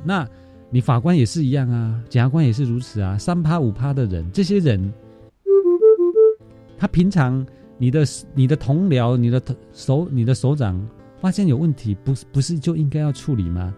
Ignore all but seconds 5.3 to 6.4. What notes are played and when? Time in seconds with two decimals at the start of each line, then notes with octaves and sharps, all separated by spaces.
5.46 G4
5.63 F4
5.80 A4
5.97 F4
6.14 A4